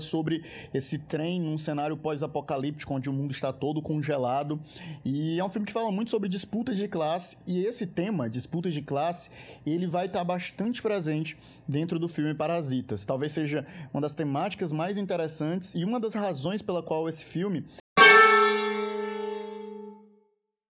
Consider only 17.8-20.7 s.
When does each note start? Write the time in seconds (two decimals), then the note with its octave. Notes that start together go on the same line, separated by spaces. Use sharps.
17.97 G#3 A4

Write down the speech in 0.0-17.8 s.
sobre esse trem num cenário pós-apocalíptico onde o mundo está todo congelado. E é um filme que fala muito sobre disputas de classe, e esse tema, disputas de classe, ele vai estar bastante presente dentro do filme Parasitas. Talvez seja uma das temáticas mais interessantes e uma das razões pela qual esse filme